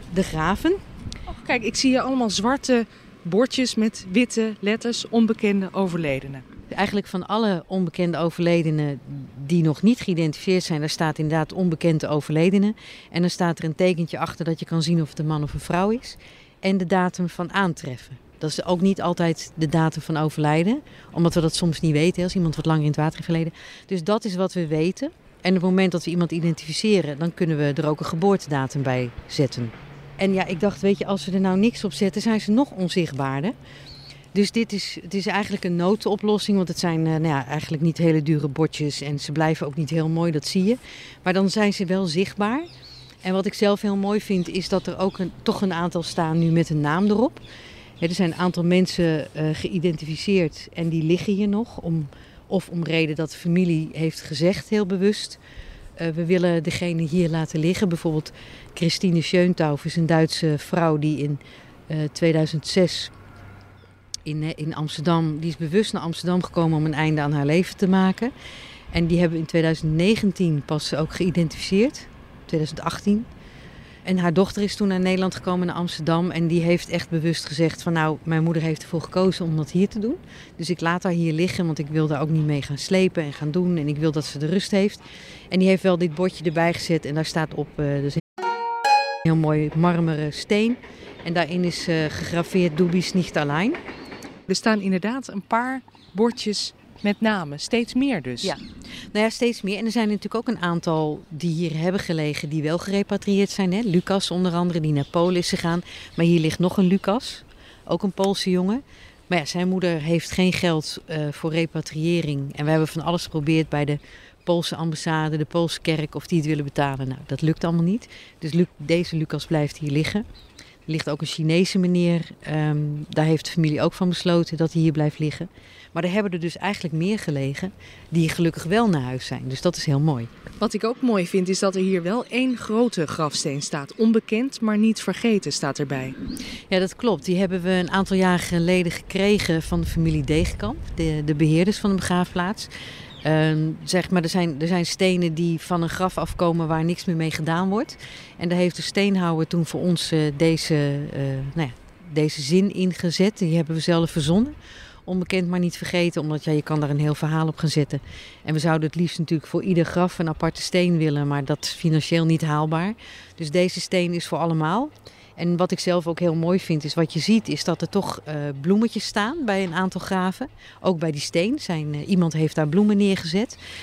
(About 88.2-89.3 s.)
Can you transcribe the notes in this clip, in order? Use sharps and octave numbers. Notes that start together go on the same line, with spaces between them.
F#4 A#4
C#5 G#5